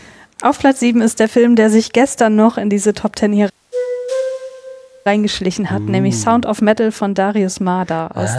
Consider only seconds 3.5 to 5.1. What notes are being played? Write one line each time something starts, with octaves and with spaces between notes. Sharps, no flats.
B4
C5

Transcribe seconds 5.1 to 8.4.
reingeschlichen hat, uh. nämlich Sound of Metal von Darius Marder aus ah.